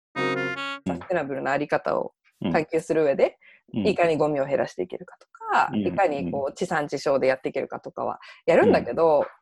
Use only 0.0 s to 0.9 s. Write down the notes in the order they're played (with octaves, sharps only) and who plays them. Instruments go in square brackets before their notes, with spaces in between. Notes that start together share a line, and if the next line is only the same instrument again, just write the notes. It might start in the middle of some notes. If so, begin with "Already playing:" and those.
[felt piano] C#3 F#3 C4 F#4 A#4 [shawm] D#4
[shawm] F4
C#4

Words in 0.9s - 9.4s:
サステナブルなあり方をうん。探求する上で、うん。いかにゴミを減らしていけるかとか、うん。いかにこう地産地消でやっていけるかとかはやるんだけど、